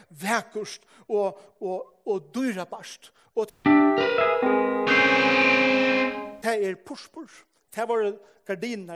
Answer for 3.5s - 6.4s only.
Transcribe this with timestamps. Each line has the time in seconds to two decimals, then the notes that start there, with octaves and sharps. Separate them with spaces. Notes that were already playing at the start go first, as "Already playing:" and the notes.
3.66 D4 G4 E5
3.98 A#4 B4
4.18 G#4 E5
4.42 G#3 C4 G#4
4.87 C4 C#4 C#5 G6 C7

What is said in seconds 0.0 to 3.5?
vekkurst og, og, og dyrabast, og